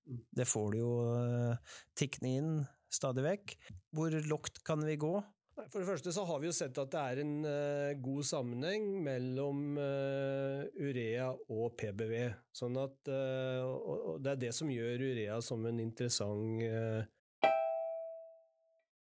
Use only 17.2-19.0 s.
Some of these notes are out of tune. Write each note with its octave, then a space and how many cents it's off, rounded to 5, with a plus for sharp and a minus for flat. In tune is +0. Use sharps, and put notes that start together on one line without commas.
E5 -10 G5 +0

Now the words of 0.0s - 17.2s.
Mm. Det får du jo uh, tikkende inn stadig vekk. Hvor lågt kan vi gå? For det første så har vi jo sett at det er en uh, god sammenheng mellom uh, urea og PBV. Sånn at, og det er det som gjør urea som en interessant